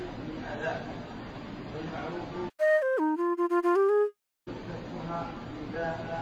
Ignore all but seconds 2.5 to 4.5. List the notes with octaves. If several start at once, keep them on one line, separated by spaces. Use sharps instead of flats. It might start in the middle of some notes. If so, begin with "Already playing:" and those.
D#5
D#5
C5
D#4
F4
F4
F4
F4
G4
G#4